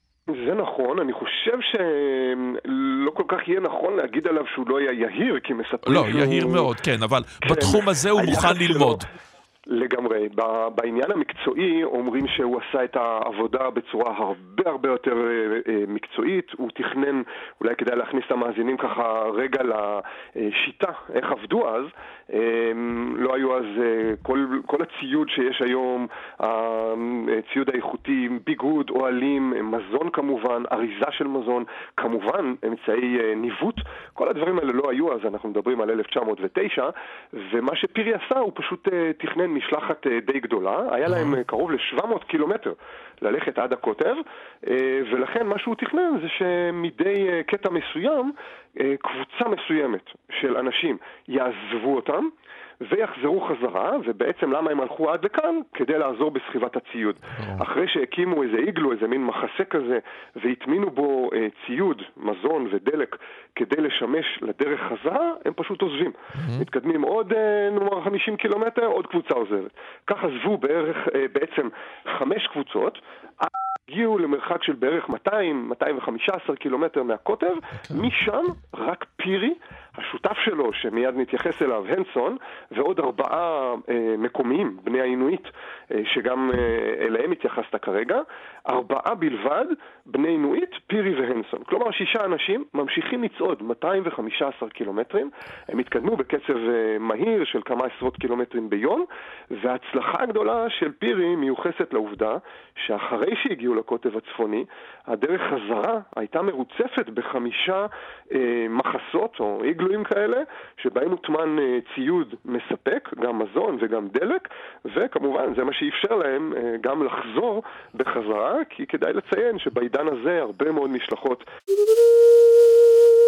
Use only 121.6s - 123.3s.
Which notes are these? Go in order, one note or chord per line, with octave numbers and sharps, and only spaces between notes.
G4
G#4
A4
A#4